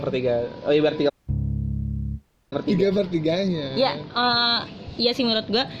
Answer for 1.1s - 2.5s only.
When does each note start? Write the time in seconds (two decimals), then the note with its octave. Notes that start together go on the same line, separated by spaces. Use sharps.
1.29 C#2 G#2